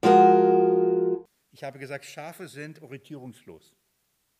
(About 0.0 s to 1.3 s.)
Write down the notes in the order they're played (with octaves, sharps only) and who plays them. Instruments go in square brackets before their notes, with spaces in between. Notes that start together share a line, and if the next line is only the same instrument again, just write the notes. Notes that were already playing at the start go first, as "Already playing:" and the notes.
[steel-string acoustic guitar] F3 G#3 F#4 A#4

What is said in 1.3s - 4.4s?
Ich habe gesagt, Schafe sind orientierungslos.